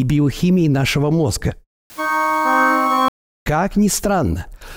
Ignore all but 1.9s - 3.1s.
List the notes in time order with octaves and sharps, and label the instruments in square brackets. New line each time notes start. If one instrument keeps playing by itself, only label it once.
[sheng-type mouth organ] D#4 C#6
C4
C4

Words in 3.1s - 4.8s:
Как ни странно,